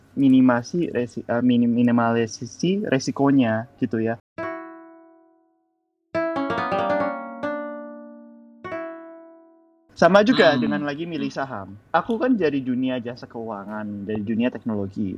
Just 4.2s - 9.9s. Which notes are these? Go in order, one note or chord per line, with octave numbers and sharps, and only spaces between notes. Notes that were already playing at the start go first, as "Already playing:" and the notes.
E4 F#4
E4
C#4
A#3
B3
G3
A#3
D4
C#4
D4
F#4
E4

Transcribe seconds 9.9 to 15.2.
Sama juga Hmm. dengan lagi milih saham. Aku kan dari dunia jasa keuangan, dari dunia teknologi.